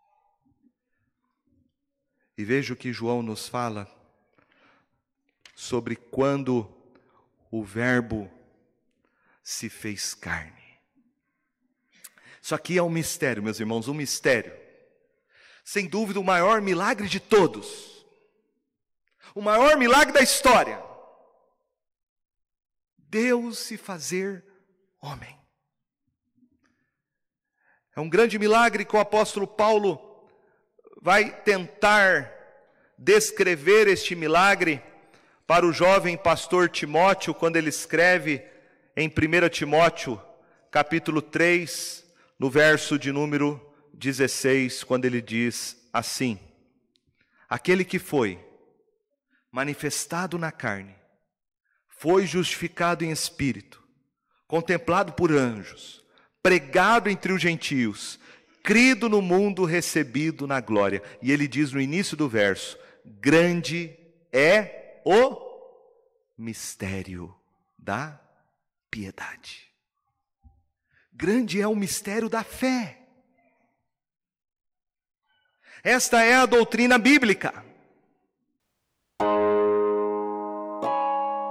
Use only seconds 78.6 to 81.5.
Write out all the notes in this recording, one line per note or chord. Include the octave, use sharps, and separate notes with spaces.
G#3 D#4 C5 F#5
C#5 G#5 B5